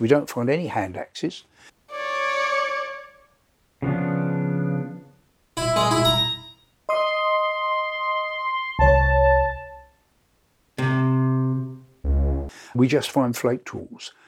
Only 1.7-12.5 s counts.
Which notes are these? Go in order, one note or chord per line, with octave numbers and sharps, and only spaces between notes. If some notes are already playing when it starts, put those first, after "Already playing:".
C#5 D5
C#3 F3 B3 D4
E4
G#3
E4
A#5
D#5 C6 D#6
C2 C#5 A5
C3
C#2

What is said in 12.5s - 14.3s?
we just find flake tools.